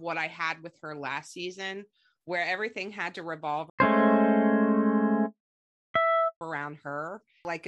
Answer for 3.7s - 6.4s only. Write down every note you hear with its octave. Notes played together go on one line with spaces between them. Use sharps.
G#3 A3 C#4 C5
E5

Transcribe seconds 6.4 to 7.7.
around her. Like